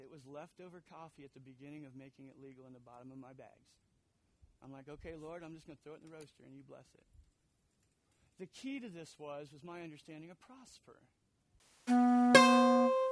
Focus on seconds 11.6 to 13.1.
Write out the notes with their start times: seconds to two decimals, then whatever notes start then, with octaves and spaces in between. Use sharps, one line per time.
11.88 B3
12.35 C5